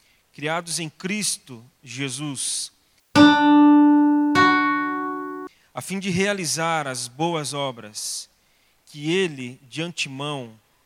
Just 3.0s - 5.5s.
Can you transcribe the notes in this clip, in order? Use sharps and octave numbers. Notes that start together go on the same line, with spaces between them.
D4
F#4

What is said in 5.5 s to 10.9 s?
a fim de realizar as boas obras que Ele de antemão